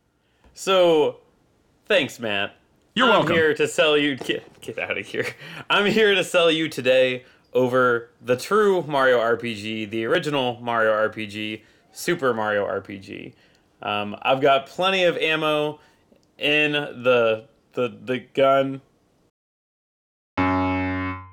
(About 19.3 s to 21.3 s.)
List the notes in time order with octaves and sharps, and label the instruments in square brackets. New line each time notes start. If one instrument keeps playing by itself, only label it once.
[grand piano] F#2